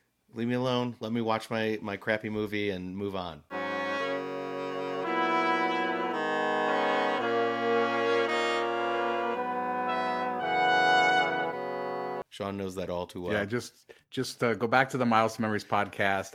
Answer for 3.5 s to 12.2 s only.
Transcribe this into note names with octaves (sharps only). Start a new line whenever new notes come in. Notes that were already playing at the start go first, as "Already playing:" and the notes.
Already playing: G#2 F#3 C#4
C#3 F#3 A#3
A#2 F#3 B3 E4
D#3 G#3 B3
C#4
A#2 A#3 C#4
A#2 A#3 C#4 D#4
B4
G#2 F#3 B3
E5
F#2 C#3 E3 B3 F#5
C#3 F#3 B3